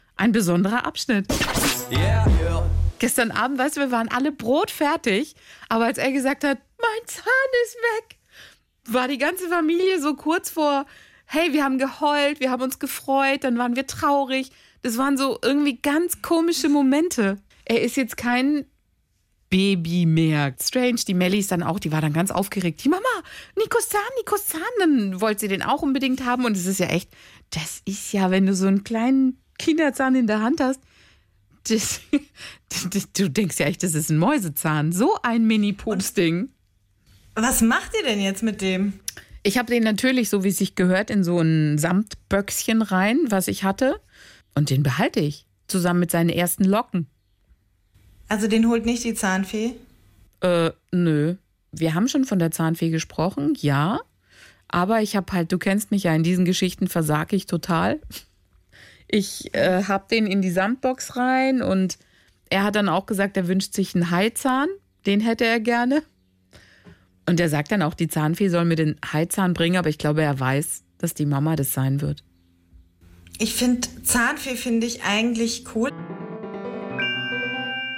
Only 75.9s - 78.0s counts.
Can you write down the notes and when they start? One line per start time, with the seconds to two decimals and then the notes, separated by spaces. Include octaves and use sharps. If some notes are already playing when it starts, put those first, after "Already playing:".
Already playing: D3 E3
75.98 F3
76.10 G3
76.20 A3
76.32 A3
76.43 G3
76.54 G3
76.65 B3
76.73 A3
76.82 G3
76.90 C3
76.98 B2 G6 D7 F7
77.14 C3
77.32 B3
77.43 B3
77.54 C4
77.64 C4
77.76 C4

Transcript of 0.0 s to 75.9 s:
ein besonderer Abschnitt. Yeah, yeah. Gestern Abend, weißt du, wir waren alle brotfertig, aber als er gesagt hat, mein Zahn ist weg, war die ganze Familie so kurz vor, hey, wir haben geheult, wir haben uns gefreut, dann waren wir traurig. Das waren so irgendwie ganz komische Momente. Er ist jetzt kein Baby mehr. Strange, die Melly ist dann auch, die war dann ganz aufgeregt. Die Mama, Nikos Zahn, Nikos Zahn, dann wollte sie den auch unbedingt haben. Und es ist ja echt, das ist ja, wenn du so einen kleinen Kinderzahn in der Hand hast, das, das, du denkst ja echt, das ist ein Mäusezahn. So ein Mini-Pups-Ding. Was macht ihr denn jetzt mit dem? Ich habe den natürlich, so wie es sich gehört, in so ein Samtböckschen rein, was ich hatte. Und den behalte ich. Zusammen mit seinen ersten Locken. Also den holt nicht die Zahnfee? Äh, nö. Wir haben schon von der Zahnfee gesprochen, ja. Aber ich habe halt, du kennst mich ja, in diesen Geschichten versage ich total. Ich äh, habe den in die Sandbox rein und er hat dann auch gesagt, er wünscht sich einen Haizahn. Den hätte er gerne. Und er sagt dann auch, die Zahnfee soll mir den Haizahn bringen, aber ich glaube, er weiß, dass die Mama das sein wird. Ich finde, Zahnfee finde ich eigentlich cool.